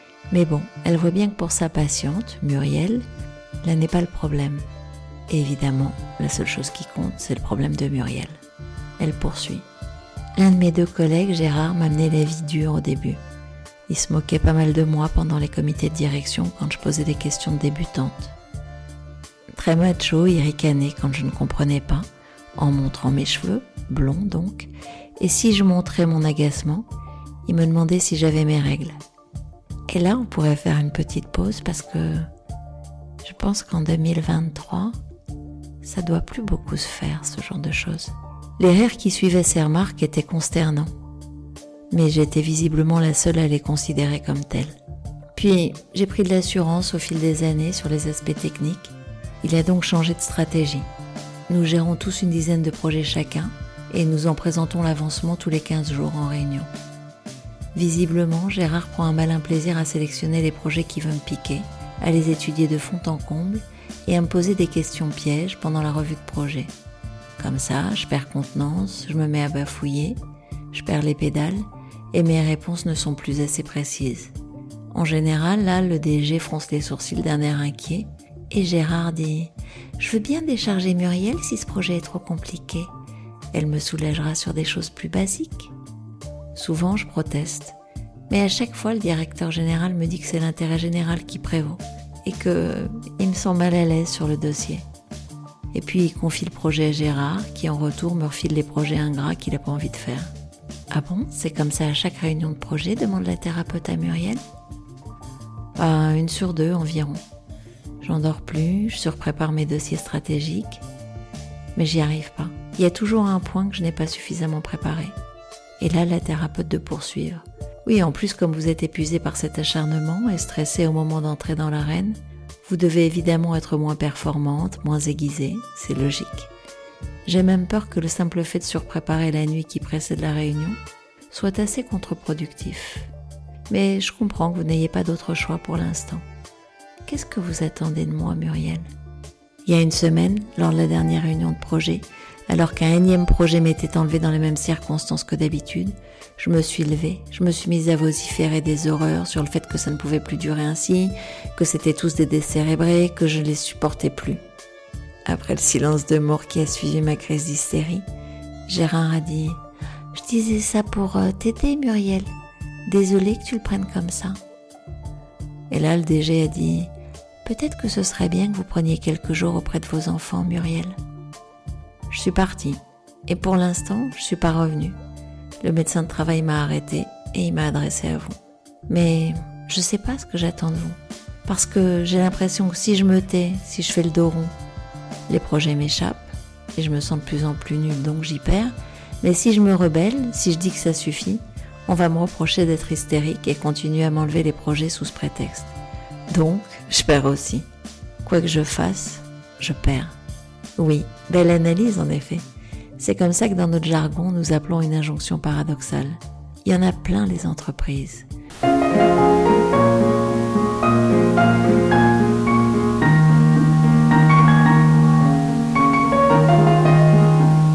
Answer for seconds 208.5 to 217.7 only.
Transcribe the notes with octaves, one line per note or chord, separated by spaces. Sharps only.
C#3 F4 F5
D#5
F3 G#3
F4 F5
C#3 G#4 G#5
F3 G#3 A#4 A#5
A#2 C#5 C#6
G#3
A#2
G#3
A#2 D#5 D#6
F3 G#3
A#2 F5 F6
F3 G#3
A#2 G#5 G#6
G#3
A#2 C#6 C#7
G#3
D#3 A#5 A#6
A#3
D#3
A#3
D#3 A#5 A#6
C#6 C#7
A#3
G#5 G#6
D#3 A#5 A#6
A#3
C#3
A#3
C#3 C#6 C#7
C#6 C#7
A#3
C#5 C#6
D#3 A#4 A#5
F4 F5
G#3
F4 F5
D#3 D#5
G#3
D#3